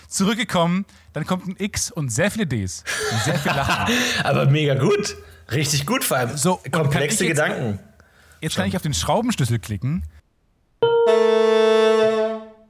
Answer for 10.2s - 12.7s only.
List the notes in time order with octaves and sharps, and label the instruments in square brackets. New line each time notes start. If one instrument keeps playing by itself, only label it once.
[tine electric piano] A#4
[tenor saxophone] A3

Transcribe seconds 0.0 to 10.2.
zurückgekommen, dann kommt ein X und sehr viele Ds. Und sehr viel Lachen. aber mega gut. Richtig gut, vor allem so komplexe jetzt, Gedanken. Jetzt kann ich auf den Schraubenschlüssel klicken